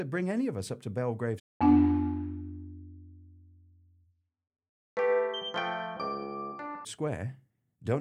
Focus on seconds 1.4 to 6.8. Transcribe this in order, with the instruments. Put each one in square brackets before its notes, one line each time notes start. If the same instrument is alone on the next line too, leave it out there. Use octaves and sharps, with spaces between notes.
[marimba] F2 B3 D4 F#5
[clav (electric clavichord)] A3 G4 [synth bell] B4
[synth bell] G7
[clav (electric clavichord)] F3 A3 G5
[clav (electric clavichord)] C#2 [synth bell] D6
[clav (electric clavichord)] D4